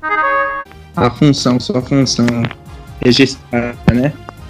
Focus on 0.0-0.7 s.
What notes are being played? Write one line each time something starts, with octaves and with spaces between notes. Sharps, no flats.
D#4
G#4
D#4
C#5